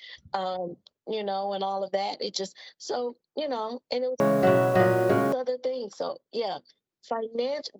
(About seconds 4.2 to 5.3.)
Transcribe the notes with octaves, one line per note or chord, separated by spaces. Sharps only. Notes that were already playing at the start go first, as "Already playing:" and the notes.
Already playing: C#3 E3 G#3 C#5
B2 F#3 E5
A#2 F#3 D#5
C#3 G#3